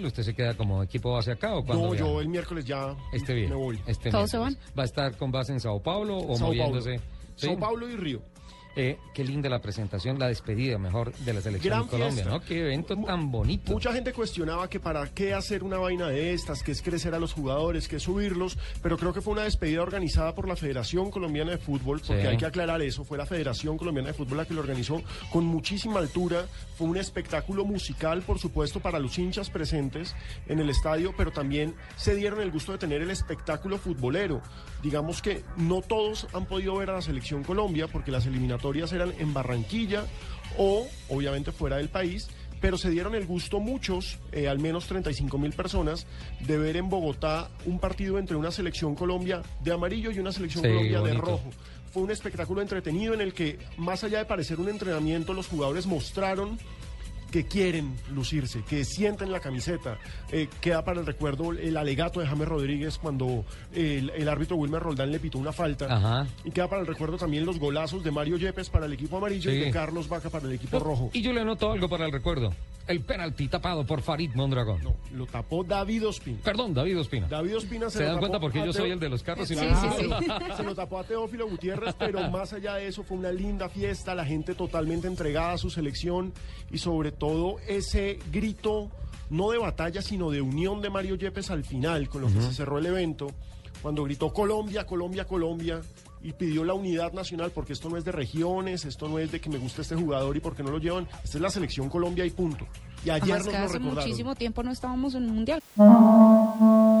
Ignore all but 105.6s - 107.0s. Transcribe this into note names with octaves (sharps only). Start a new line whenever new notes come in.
G#3
A#3
A3
A3
A3